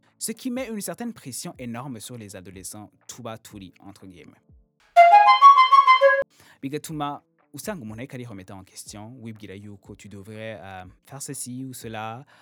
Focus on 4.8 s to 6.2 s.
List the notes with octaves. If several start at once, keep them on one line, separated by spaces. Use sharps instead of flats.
F5
G#5
C6
C#6
C6
C#6
C6
C#5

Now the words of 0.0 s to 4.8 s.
Ce qui met une certaine pression énorme sur les adolescents tuba turi entre guillemets.